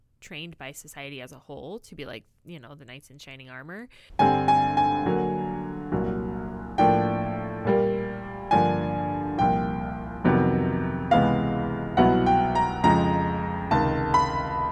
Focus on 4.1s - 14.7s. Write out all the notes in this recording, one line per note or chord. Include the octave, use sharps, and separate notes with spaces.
G2 D3 G3 C4 G#5
G#5
G#5
D3 F#3 A#3
C2 A#2 F#3
A2 F3 A#3 D4 G5
A#2 G3 A#3
G2 D3 F3 A#3 D4 G#5
C2 A#2 F3 G5
F2 C3 D#3 F#3 B3
C#2 C3 E3 G#3 B3 F5
C2 B2 F#3 B3 E4 F#5
G5
A#5
F2 C#3 F3 G#3 A#5
C#2 C3 D#3 A5
B5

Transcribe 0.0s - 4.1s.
trained by society as a whole to be like you know the knights in shining armor